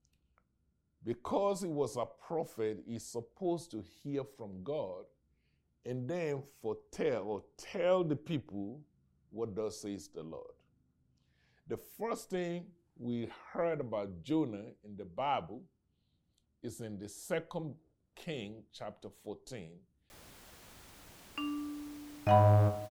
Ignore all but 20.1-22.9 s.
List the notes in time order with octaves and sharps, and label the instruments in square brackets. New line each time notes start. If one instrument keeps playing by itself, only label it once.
[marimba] D4
[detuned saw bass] G#2 [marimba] D#5 F#5 B5